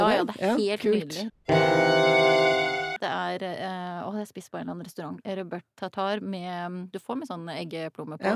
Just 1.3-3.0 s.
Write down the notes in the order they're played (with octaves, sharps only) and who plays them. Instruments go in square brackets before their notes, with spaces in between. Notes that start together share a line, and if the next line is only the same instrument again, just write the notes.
[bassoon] C3 [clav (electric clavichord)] D#3 E3 [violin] F5 F#5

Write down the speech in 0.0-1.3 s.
Ja, ja, det er Ja, helt kult. nydelig.